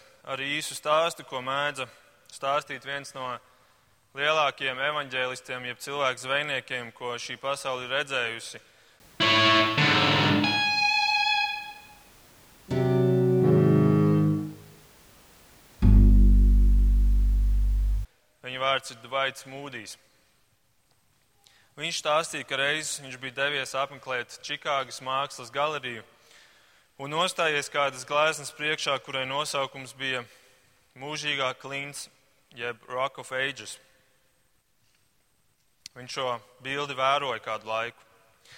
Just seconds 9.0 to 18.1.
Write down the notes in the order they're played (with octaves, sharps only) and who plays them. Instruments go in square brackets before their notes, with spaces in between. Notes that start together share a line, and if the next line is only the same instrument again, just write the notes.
[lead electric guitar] E4 C#5
G#2 D3
G#5
[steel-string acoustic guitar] C3 D4 G4 [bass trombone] F#3
[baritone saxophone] G#2 [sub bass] D#3
[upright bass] G1 F4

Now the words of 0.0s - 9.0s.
ar īsu stāstu, ko mēdza stāstīt viens no lielākajiem evaņģēlistiem, jeb cilvēku zvejniekiem, ko šī pasaule ir redzējusi